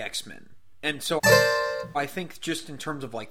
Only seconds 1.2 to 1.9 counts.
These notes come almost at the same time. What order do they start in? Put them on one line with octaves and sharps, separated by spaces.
A5 D5 A#4 C5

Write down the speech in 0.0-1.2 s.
X Men. And so